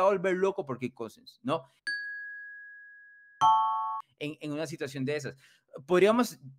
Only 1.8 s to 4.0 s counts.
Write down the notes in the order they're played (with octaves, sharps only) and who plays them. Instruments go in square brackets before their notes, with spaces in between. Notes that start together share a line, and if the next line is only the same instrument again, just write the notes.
[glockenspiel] G#6
[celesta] F#5 A5 E6 [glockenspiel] C#6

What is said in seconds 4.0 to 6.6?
En, en una situación de esas. Podríamos